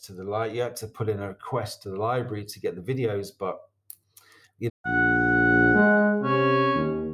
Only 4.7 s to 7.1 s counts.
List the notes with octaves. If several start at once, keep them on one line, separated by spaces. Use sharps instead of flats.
A#1 F#5
G#3
C3 C#4
D#2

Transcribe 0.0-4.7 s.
to the light. You had to put in a request to the library to get the videos, but you